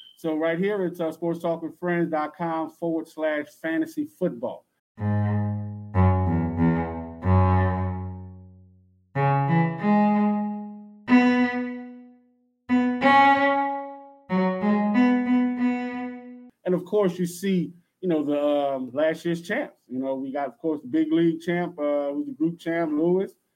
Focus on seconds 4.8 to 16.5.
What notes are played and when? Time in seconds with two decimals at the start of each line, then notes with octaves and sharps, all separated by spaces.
4.98 G#2
5.95 F#2
6.26 E2
6.58 E2
7.23 F#2
9.16 C#3
9.48 E3
9.80 G#3
11.09 B3
12.69 B3
13.02 C#4
14.30 F#3
14.62 G#3
14.94 B3
15.26 B3
15.58 B3